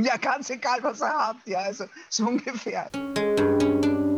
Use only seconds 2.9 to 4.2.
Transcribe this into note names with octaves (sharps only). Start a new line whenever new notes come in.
C#4
G#3
G2
C#4
D4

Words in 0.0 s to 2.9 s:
Ja, ganz egal, was er hat. Ja, also so ungefähr.